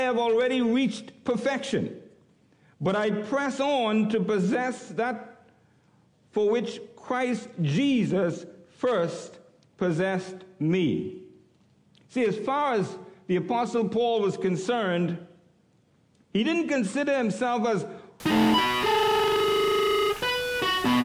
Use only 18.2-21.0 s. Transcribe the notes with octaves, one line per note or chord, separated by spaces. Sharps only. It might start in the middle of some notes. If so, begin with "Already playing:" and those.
A3 D#4
F#4 B5
G#4 A4
B4
F#4
B3 F#4